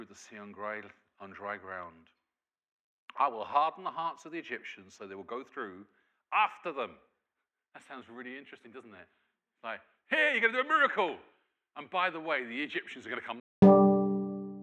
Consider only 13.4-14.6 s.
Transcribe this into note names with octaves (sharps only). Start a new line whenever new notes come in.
G3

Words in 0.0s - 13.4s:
the sea on dry, on dry ground. I will harden the hearts of the Egyptians so they will go through after them. That sounds really interesting, doesn't it? Like, here, you're going to do a miracle. And by the way, the Egyptians are going to come